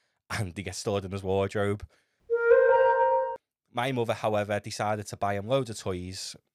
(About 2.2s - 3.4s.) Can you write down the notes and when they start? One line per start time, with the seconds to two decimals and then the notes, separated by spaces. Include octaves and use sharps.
2.31 A#4
2.51 C5
2.71 A#5